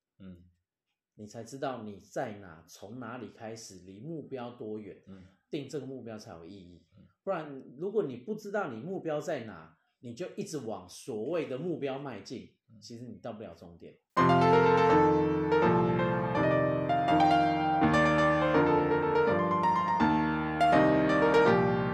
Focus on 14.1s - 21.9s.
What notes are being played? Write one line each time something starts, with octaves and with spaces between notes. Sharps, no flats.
F2 C3 F3 C6
F5
A4
A#4
A4
A4
F2 D#3 A4
A#4
C2 A#2 F3 A4
C5
F2 C3 D#3 D5
D#5
D5
F5
F2 D#3 F5
G5
F5
D#2 D#3
D5
D5
D5
C5
F2 D3 F3 A#4
A4
A4
A#4
A4
A#4
G2 F3 D5
C6
C6
A#5
C6
A#5
D#2 D#3 A5
F5
C2 C3 D#3 D#5
D5
A#4
A#4
C2 A#2 F3 G4